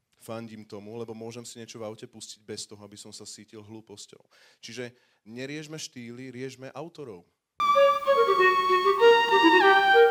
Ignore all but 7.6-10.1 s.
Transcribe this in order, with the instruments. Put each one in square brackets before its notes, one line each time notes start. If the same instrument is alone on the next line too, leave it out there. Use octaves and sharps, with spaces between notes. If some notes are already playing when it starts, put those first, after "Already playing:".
Already playing: [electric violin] D6
[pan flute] C#5
[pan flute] C#5 [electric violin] C#6
[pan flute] A#4
G4
F#4
F#4
G4
[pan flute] A#4 [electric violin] A#5
[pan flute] G4 [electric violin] A#5
[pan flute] E4
F#4
[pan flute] G4 [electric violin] G5
[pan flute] A#4